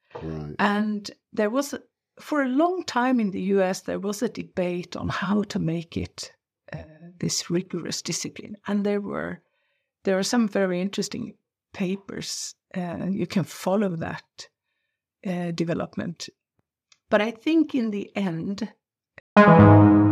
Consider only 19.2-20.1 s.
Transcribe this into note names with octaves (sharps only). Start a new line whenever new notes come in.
G#3
E3
G#2